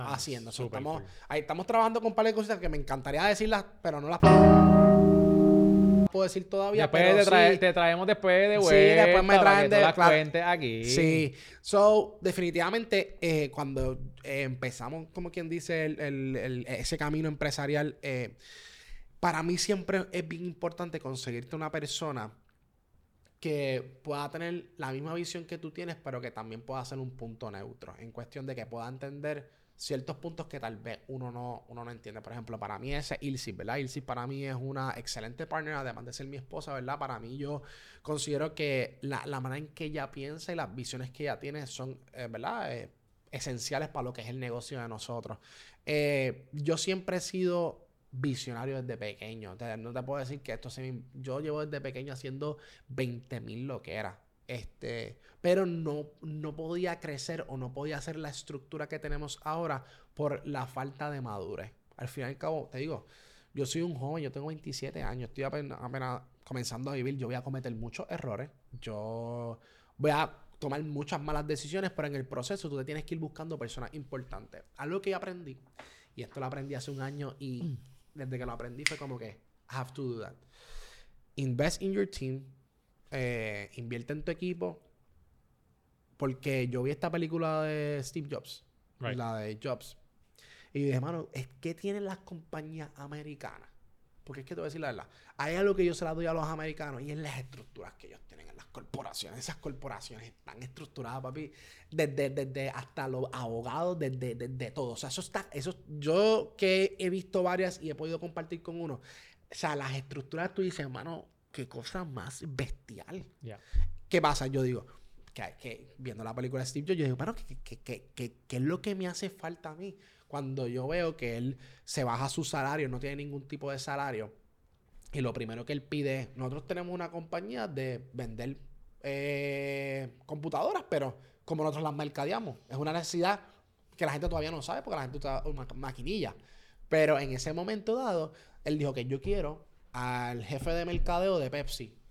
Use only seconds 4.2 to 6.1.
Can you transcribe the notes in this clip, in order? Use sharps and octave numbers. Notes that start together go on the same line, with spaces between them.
E2 G3 D#4 F#4 G4 D#5